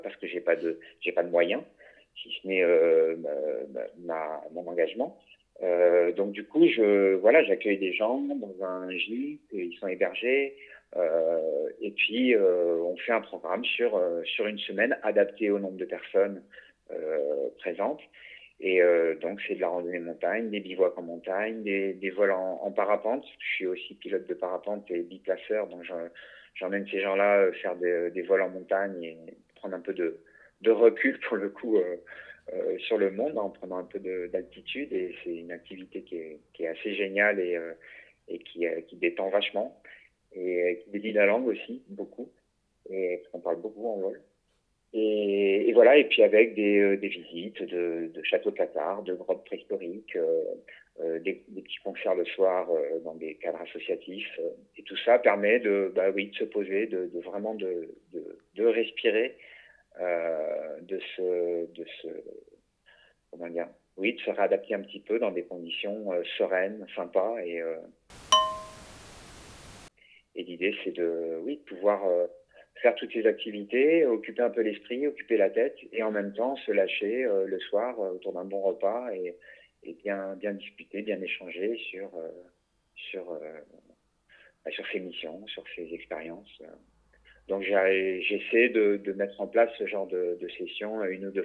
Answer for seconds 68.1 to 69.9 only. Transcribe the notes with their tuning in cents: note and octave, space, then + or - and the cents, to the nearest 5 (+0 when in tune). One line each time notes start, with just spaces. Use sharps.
D#5 +25 C6 +0